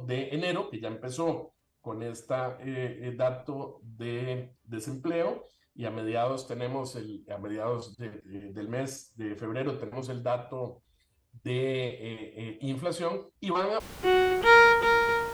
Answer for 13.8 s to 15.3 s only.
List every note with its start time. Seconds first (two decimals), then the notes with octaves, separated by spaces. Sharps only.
14.04 F#4
14.43 A#4
14.83 A#4